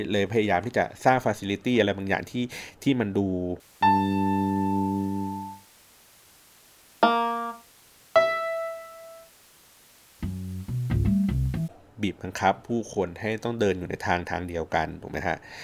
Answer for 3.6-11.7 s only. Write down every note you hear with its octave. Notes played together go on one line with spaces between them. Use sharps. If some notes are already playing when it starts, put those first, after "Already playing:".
G2 A5
A#3
E5
F#2
B2
G#1 C#2
G3 A3
C2
E3